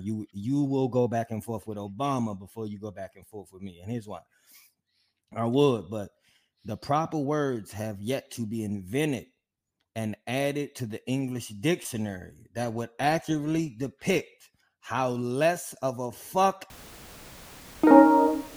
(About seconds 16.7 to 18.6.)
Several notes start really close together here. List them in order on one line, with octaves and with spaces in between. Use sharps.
D#4 A#4 C#4